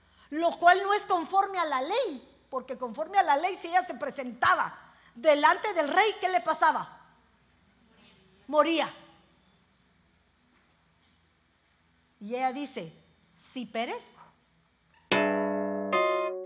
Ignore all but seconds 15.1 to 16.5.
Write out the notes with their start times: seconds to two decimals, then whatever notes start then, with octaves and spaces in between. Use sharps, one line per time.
15.11 G2 G#4 E5
15.93 F4 F#4 C#5 D#5